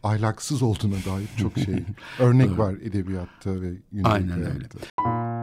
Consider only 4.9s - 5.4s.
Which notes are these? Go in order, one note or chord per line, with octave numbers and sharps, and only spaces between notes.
B5
A#2